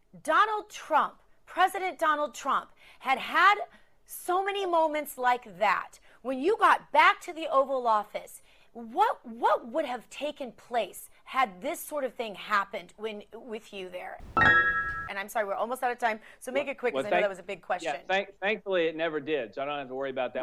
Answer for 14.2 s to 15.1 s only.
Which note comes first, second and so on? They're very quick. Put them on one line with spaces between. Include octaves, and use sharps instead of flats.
E6 A#6 G#6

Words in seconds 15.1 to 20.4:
And I'm sorry, we're almost out of time, so make it quick because well, I know that was a big question. Yeah, thank, thankfully, it never did, so I don't have to worry about that.